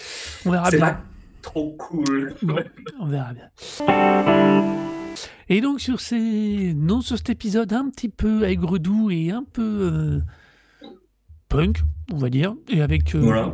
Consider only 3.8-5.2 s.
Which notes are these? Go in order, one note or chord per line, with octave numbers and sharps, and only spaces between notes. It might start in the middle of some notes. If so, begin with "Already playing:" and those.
Already playing: D4
G3 C4 F#4 A4
D3 G3 D4 E4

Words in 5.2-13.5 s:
Et donc sur ces non sur cet épisode un petit peu aigre-doux et un peu euh, punk, on va dire, et avec euh, Voilà.